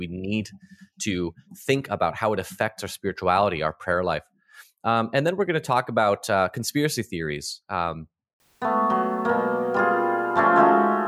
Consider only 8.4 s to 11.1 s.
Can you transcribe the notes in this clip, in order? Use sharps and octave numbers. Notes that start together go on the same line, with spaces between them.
A3 B3
F#3
B2 A#3
G3 F4 G#4
F3 A3 C#4 D4
G#3 A3 D#4 F#4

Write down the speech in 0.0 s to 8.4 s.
we need to think about how it affects our spirituality, our prayer life. Um, and then we're going to talk about uh, conspiracy theories um,